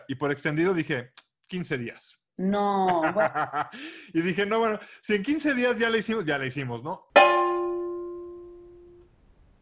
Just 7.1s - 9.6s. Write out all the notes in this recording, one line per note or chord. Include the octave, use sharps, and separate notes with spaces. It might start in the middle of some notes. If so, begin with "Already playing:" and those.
F4 D5 G5 G#5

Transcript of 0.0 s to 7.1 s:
Y por extendido dije, 15 días. No, bueno, y dije, no, bueno, si en 15 días ya le hicimos, ya le hicimos, ¿no?